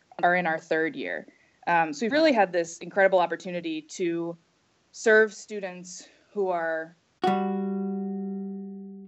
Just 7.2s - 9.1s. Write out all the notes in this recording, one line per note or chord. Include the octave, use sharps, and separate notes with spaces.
G3 F#4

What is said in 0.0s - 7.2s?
are in our third year. Um, so we've really had this incredible opportunity to serve students who are